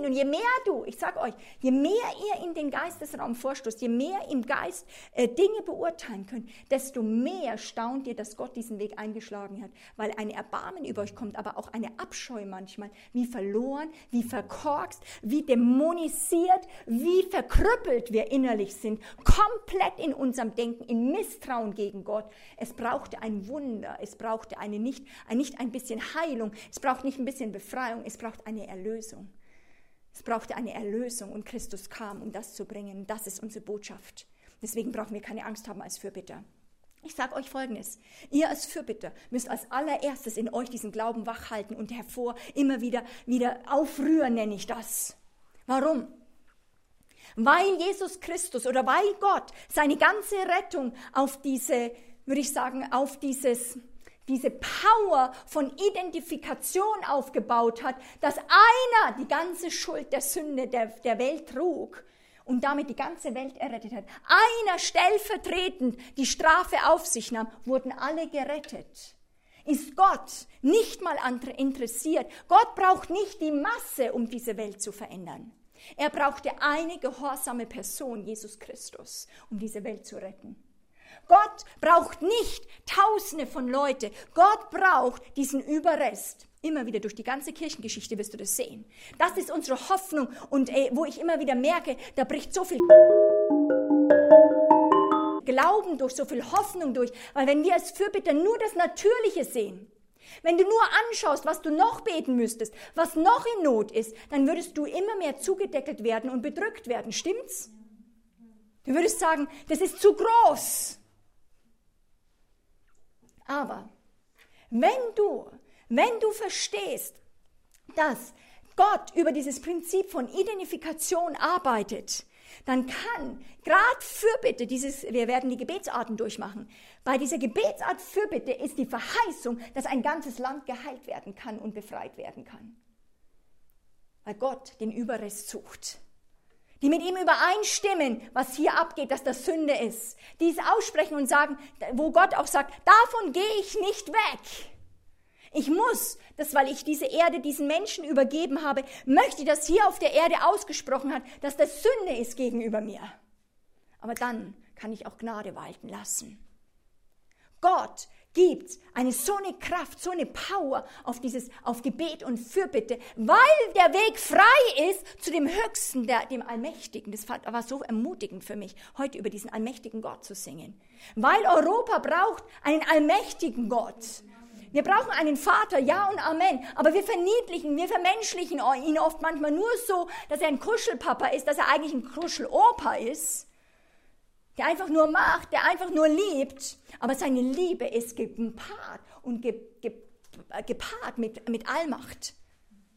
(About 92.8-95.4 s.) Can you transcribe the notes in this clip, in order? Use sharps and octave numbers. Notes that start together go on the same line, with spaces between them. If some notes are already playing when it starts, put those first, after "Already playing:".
Already playing: F4
C5 D#5
G#4
G#4
D4
C5
D4
C5 D5
D#4 D#5
C5
D#4 A#5
G4 C6
D#4 D#6